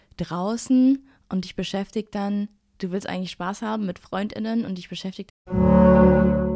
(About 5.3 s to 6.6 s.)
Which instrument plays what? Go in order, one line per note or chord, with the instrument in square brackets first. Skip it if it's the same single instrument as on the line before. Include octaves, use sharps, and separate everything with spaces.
[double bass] D2 F#3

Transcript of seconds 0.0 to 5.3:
draußen und dich beschäftigt dann, du willst eigentlich Spaß haben mit FreundInnen und dich beschäftigt